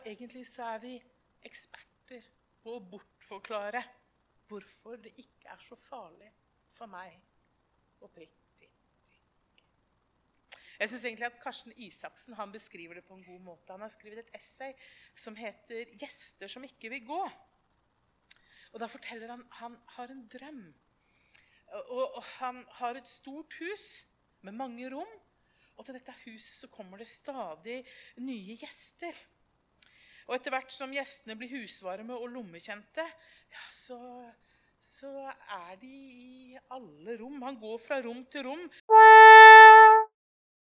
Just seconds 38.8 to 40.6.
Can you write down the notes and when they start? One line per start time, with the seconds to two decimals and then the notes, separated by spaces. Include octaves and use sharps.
38.92 A4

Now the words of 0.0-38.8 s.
Egentlig så er vi eksperter på å bortforklare hvorfor det ikke er så farlig for meg å prikke. Jeg synes egentlig at Karsten Isaksen han beskriver det på en god måte. Han har skrevet et essay som heter 'Gjester som ikke vil gå'. Og Da forteller han han har en drøm. Og, og Han har et stort hus med mange rom. Og til dette huset så kommer det stadig nye gjester. Og etter hvert som gjestene blir husvarme og lommekjente, ja, så så er de i alle rom. Han går fra rom til rom,